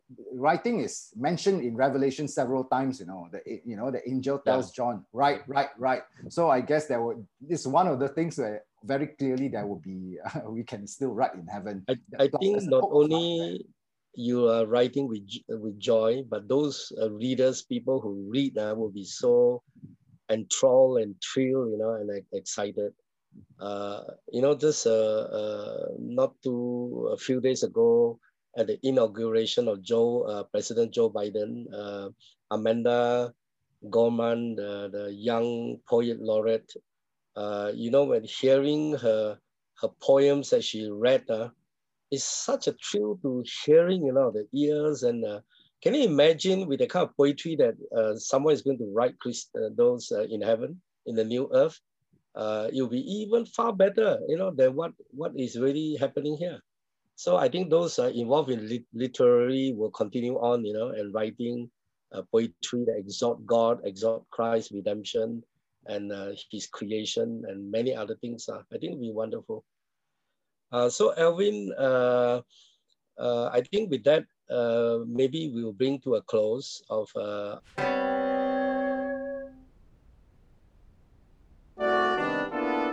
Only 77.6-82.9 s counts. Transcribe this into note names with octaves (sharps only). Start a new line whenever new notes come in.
G3 B3 C4 C#5
C2 A3 F#4 D5
C3 D#3 G3 B3 D4
A#3 B3 D4 E4 F4 A4